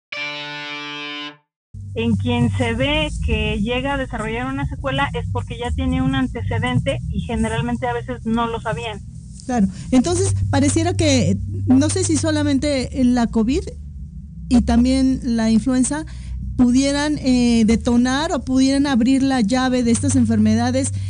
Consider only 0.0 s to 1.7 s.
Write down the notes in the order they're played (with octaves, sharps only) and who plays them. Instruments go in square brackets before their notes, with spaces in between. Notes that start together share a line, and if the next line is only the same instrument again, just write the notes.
[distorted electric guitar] D3 D5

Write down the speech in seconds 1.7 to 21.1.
En quien se ve que llega a desarrollar una secuela es porque ya tiene un antecedente y generalmente a veces no lo sabían. Claro, entonces pareciera que, no sé si solamente la COVID y también la influenza pudieran eh, detonar o pudieran abrir la llave de estas enfermedades